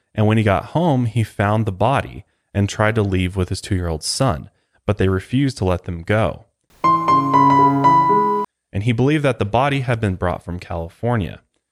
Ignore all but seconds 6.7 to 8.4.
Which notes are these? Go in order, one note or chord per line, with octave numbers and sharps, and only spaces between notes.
E3 C6
C#3 C6
C#3 B5
B5
C#3
E3 B5
G#3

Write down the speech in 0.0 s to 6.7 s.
And when he got home, he found the body and tried to leave with his two year old son, but they refused to let them go.